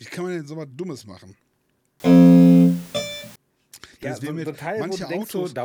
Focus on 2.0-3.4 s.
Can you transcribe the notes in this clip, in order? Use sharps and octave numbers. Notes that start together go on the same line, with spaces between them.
F2
D5